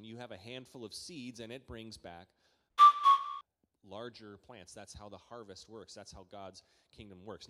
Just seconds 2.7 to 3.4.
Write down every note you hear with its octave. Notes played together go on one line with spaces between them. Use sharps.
D6
C#6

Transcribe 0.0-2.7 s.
You have a handful of seeds and it brings back